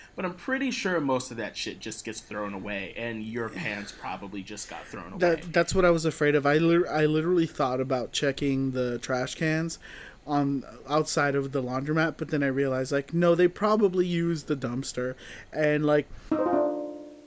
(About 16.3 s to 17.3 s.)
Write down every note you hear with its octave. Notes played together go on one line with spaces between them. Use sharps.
D#4
C5
F4
D4